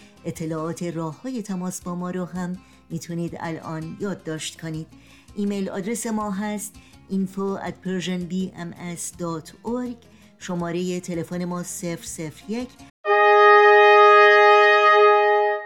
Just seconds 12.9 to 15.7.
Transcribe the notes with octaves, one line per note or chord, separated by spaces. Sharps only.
G#4 D#5